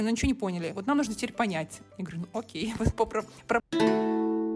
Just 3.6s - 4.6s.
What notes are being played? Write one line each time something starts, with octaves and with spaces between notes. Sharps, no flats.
E4
A3
F#4